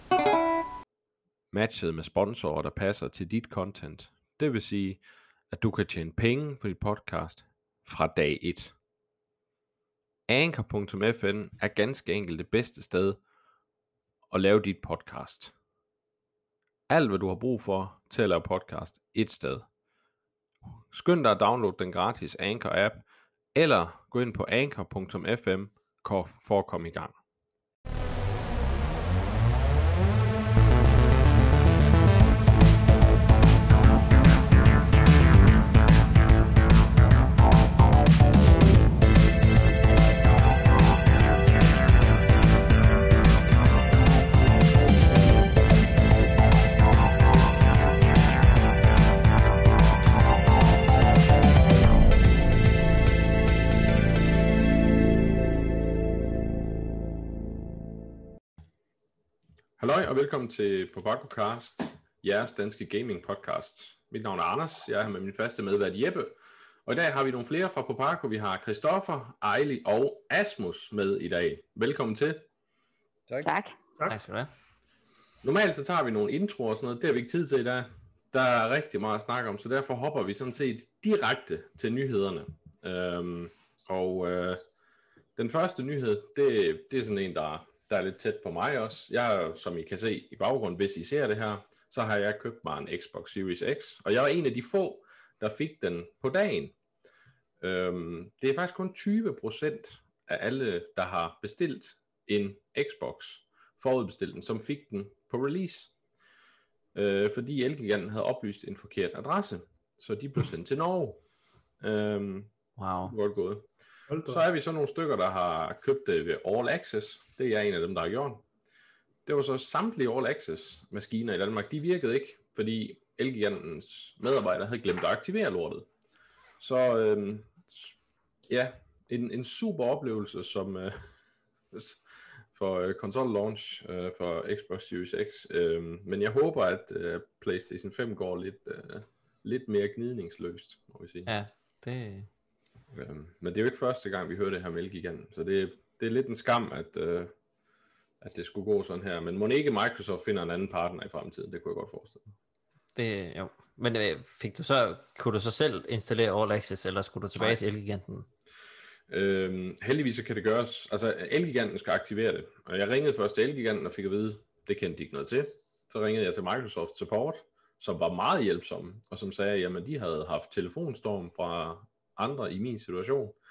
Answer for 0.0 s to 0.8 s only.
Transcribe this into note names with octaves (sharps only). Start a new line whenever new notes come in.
F#4
D4
G#4
E4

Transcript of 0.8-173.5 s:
matchet med sponsorer, der passer til dit content. Det vil sige, at du kan tjene penge på dit podcast fra dag 1. Anchor.fm er ganske enkelt det bedste sted at lave dit podcast. Alt hvad du har brug for til at lave podcast et sted. Skynd dig at downloade den gratis Anchor app, eller gå ind på anchor.fm for at komme i gang. Og velkommen til Cast, jeres danske gaming podcast. Mit navn er Anders, jeg er her med min faste medvært Jeppe. Og i dag har vi nogle flere fra Popako. Vi har Christoffer, Ejli og Asmus med i dag. Velkommen til. Tak. Tak. tak. tak skal du have. Normalt så tager vi nogle introer og sådan noget. Det har vi ikke tid til i dag. Der er rigtig meget at snakke om, så derfor hopper vi sådan set direkte til nyhederne. Øhm, og øh, den første nyhed, det, det er sådan en, der der er lidt tæt på mig også. Jeg, som I kan se i baggrunden, hvis I ser det her, så har jeg købt mig en Xbox Series X, og jeg er en af de få, der fik den på dagen. Øhm, det er faktisk kun 20% af alle, der har bestilt en Xbox, forudbestilt den, som fik den på release. Øh, fordi Elgiganten havde oplyst en forkert adresse, så de blev sendt til Norge. Øhm, wow. Godt gået. Så er vi så nogle stykker, der har købt det ved All Access. Det er en af dem, der har gjort. Det var så samtlige All Access maskiner i Danmark. De virkede ikke, fordi Elgigantens medarbejdere havde glemt at aktivere lortet. Så øhm, ja, en, en super oplevelse som øh, for øh, console launch øh, for Xbox Series X. Øh, men jeg håber, at øh, PlayStation 5 går lidt, øh, lidt mere gnidningsløst, må vi sige. Ja, det, Øhm, men det er jo ikke første gang, vi hører det her med Elgiganten, så det, det er lidt en skam, at, øh, at det skulle gå sådan her. Men må ikke Microsoft finder en anden partner i fremtiden, det kunne jeg godt forestille mig. Det, jo. Men øh, fik du så, kunne du så selv installere All Access, eller skulle du tilbage Nej. til Elgiganten? Øhm, heldigvis så kan det gøres. Altså, Elgiganten skal aktivere det. Og jeg ringede først til Elgiganten og fik at vide, det kendte de ikke noget til. Så ringede jeg til Microsoft Support, som var meget hjælpsomme, og som sagde, jamen de havde haft telefonstorm fra andre i min situation.